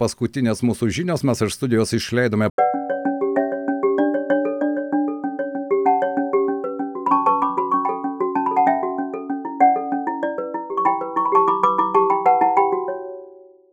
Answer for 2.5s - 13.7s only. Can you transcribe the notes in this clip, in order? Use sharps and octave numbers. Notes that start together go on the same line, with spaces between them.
B4 D5 F#5
C#4
C#5
C#4
G4
C#4 C#5 E5
C#5
C#4
G4
D4 D5
C#5
D4 C#5
A4
D4 D5
C#5
D4
A4
C#4
C#5
C#4
G4
C#4 F#5 A5
C#5
C#4
G4
C#4
B4
C#4
F#4
B5
C#4 A5 C#6
B4 A5 C#6
C#4 B5 D6
F#4 B5
C#4 C#6
A4 G5 B5
C#4
F#4
C#4 A5
A4 B5
F#5 A5
C#4 E5 G5
F#4
C#4
A4
C#4
E4
C#4 D5 F#5
A4
C#4
E4
E4 D5
B4
E4
G4
C#6
E4 G5 B5
B4
E4 C#6
B5
G4 A5 C#6
E4 B5 D6
B4 B5 D6
E4 B5 D6
G4 A5 C#6
E4 G5 B5
B4 F#5 A5
E4 F#5 A5
G4 G5 B5
F#4
C#5